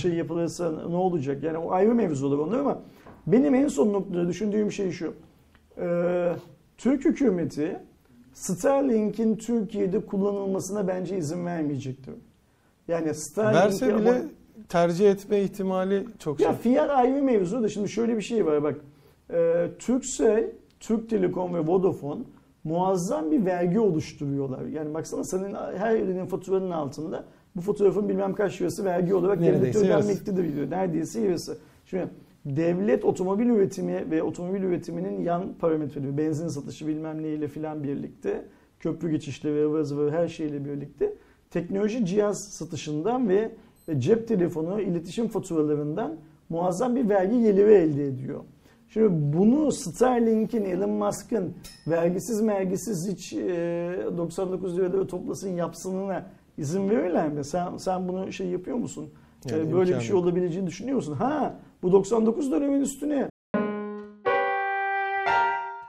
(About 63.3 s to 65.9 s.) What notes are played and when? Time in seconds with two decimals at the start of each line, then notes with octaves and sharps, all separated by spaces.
63.54 G#3
64.26 G4 B4 C#5
65.26 F5 A5 A#5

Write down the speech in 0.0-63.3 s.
şey yapılırsa ne olacak? Yani o ayrı mevzular onlar ama benim en son noktada düşündüğüm şey şu. Ee, Türk hükümeti Starlink'in Türkiye'de kullanılmasına bence izin vermeyecektir. Yani Starlink'e Verse bile tercih etme ihtimali çok ya şey. fiyat ayrı mevzu da şimdi şöyle bir şey var bak. Ee, Turkcell, Türk Telekom ve Vodafone muazzam bir vergi oluşturuyorlar. Yani baksana senin her ürünün faturanın altında bu fotoğrafın bilmem kaç lirası vergi olarak devlete ödenmektedir diyor. Neredeyse yarısı. Şimdi devlet otomobil üretimi ve otomobil üretiminin yan parametreleri, benzin satışı bilmem neyle filan birlikte, köprü geçişleri, ıvır zıvır her şeyle birlikte teknoloji cihaz satışından ve cep telefonu iletişim faturalarından muazzam bir vergi geliri elde ediyor. Şimdi bunu Starlink'in, Elon Musk'ın vergisiz mergisiz hiç e, 99 liraları toplasın yapsınına izin verirler mi? Sen, sen bunu şey yapıyor musun? E, Yani böyle bir şey yok. olabileceğini düşünüyor musun? Ha bu 99 dönemin üstüne